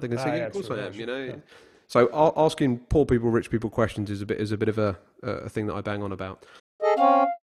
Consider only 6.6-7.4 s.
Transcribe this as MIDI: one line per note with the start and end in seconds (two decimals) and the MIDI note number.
6.82 6.94 68
6.82 6.94 69
6.82 6.94 75
6.96 7.23 60
6.96 7.23 61
6.96 7.30 77